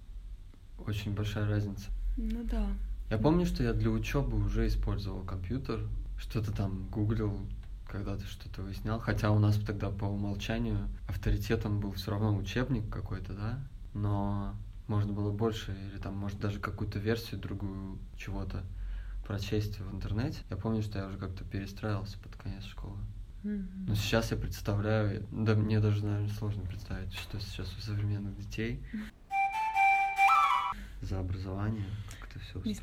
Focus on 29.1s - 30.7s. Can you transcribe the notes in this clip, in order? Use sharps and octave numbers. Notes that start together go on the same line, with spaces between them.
G5
A5
G5
G5
E6
D6
C#6
B5